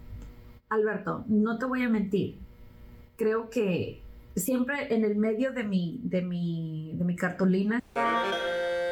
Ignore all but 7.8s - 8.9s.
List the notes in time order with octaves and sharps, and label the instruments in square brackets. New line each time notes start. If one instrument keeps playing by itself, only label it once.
[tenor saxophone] C#3 [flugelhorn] A#3
[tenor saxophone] E3
F3
G3
F3